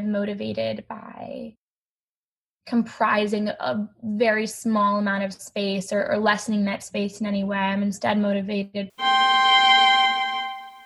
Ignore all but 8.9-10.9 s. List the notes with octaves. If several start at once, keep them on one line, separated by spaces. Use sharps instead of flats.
G5 C6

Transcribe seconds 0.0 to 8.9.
of motivated by comprising a very small amount of space or, or, lessening that space in any way. I'm instead motivated